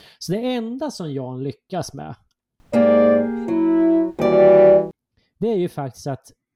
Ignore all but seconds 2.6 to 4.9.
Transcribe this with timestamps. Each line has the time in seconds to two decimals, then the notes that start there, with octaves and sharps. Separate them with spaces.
2.73 G#2 A#3 G4 G#4 D5
3.48 F#3 E4
4.19 D#2 E3 G3 F#4 D5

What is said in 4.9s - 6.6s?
det är ju faktiskt att